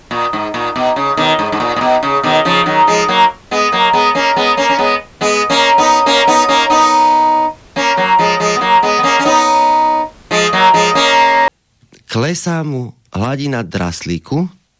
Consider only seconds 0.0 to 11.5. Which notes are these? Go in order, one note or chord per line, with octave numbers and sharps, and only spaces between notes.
A#2
G#2
A#2
B2
C#3
B2 D#3
G#2
G#2
A#2
A#2
B2
C#3
B2 D#3
C#3 F3
D#3 F#3
F3 G#3
F#3 A#3
G#3 B3
F#3 A#3
G#3 B3
A#3 C#4
G#3 B3
A#3 C#4
C#4
G#3 B3
G#3 B3
A#3 C#4
B3 D#4
A#3 C#4
B3 D#4
A#3 C#4
B3 D#4
A#3 C#4
F#3 A#3
F3 G#3
F3 G#3
B3
F#3 A#3
G#3 B3
B3
A#3 C#4
C#4
B3 D#4
F3 G#3
F#3 A#3
F3 G#3
A#3 C#4